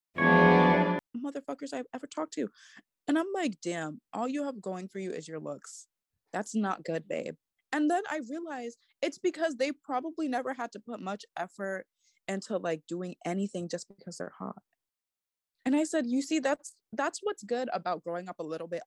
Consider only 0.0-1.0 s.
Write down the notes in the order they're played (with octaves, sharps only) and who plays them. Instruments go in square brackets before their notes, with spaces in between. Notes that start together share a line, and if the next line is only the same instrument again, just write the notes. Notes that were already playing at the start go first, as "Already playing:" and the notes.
[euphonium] E2 [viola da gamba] F3 G#3 [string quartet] F#3 D4 E4 [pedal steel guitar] C#5